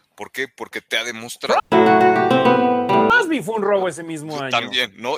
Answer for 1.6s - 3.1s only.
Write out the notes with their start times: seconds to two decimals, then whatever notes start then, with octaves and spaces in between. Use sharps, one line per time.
1.72 A2 F#3 E4
1.86 F#4
2.01 F#4
2.16 G4
2.31 C4
2.45 B3
2.89 A2 G3